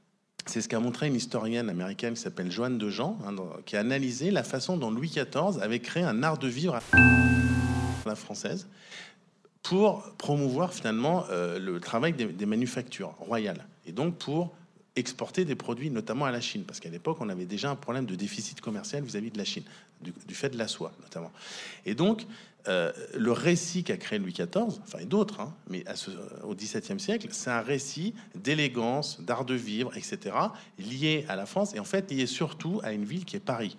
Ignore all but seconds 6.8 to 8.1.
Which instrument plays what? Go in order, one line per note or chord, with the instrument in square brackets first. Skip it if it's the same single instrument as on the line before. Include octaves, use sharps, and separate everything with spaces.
[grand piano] F2 B2 [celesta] G6 E7